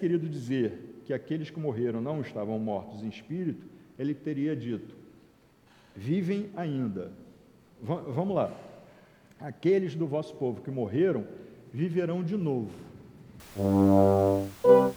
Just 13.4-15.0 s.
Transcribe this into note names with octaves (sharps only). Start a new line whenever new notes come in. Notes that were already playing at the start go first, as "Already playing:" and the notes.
G2
C3 G3 B4